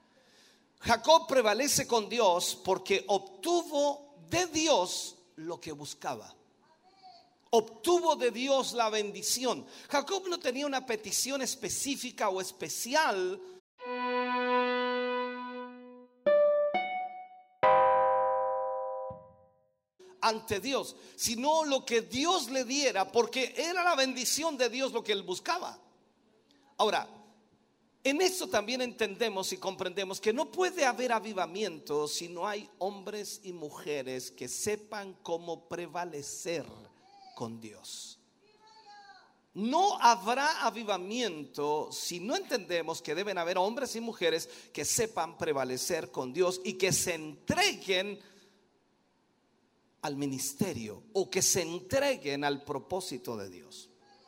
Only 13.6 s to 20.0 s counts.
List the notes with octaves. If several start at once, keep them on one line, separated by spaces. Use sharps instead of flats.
B3 B4
D5
F#5
C5 D#5 G5 B5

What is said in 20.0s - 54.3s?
ante Dios, sino lo que Dios le diera, porque era la bendición de Dios lo que él buscaba. Ahora, en esto también entendemos y comprendemos que no puede haber avivamiento si no hay hombres y mujeres que sepan cómo prevalecer con Dios. No habrá avivamiento si no entendemos que deben haber hombres y mujeres que sepan prevalecer con Dios y que se entreguen al ministerio o que se entreguen al propósito de Dios.